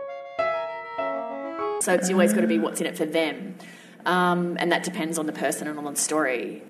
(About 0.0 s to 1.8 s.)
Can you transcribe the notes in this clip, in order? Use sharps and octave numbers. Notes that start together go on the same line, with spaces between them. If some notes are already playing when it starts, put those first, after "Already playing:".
Already playing: C#5
F5
F5
E5 G#5
A#4
A#4
A#4
C#4 E5
A#3
C#4
E4
G#4 C#6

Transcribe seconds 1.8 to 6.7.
So it's always got to be what's in it for them, um, and that depends on the person and on the story.